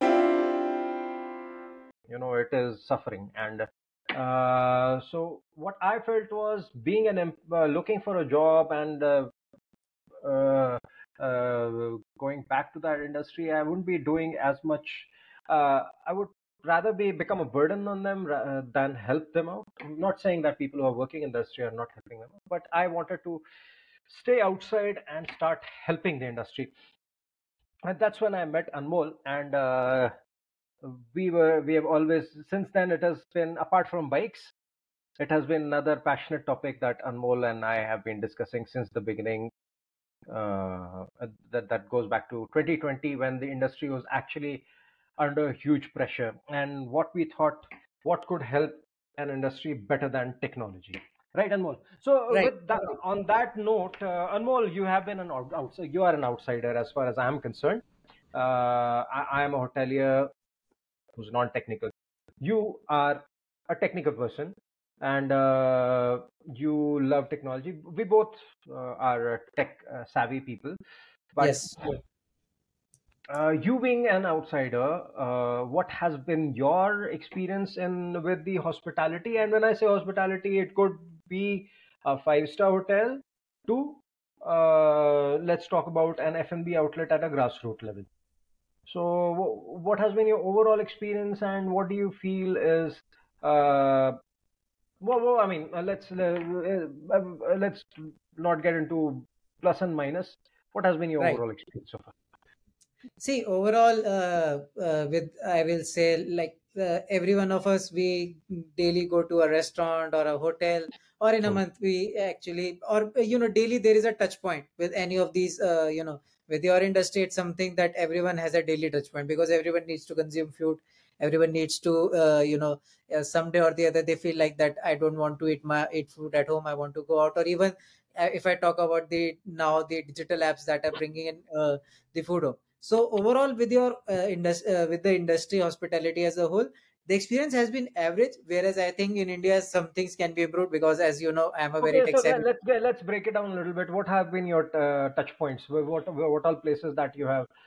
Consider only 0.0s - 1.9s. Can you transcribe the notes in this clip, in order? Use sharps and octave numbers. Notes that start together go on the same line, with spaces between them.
C4 D4 E4 F4 G4